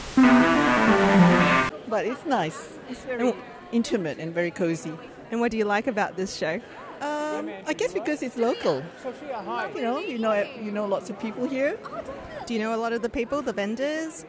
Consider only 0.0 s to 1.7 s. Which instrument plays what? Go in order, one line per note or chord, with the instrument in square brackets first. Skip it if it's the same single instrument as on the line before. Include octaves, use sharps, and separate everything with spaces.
[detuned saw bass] C4
[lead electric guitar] C3 [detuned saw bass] B3
[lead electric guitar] E3
D3
B2
A2
[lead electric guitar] G2 [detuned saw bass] A3
[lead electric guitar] G2
[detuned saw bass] G3
[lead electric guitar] G2
[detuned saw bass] G3
[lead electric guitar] G2 [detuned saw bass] F3
[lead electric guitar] B2
D3
C3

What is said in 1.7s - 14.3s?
but it's nice. It's very intimate and very cozy. And what do you like about this show? Um, I guess because it's local. You know, you know, you know, lots of people here. Do you know a lot of the people, the vendors?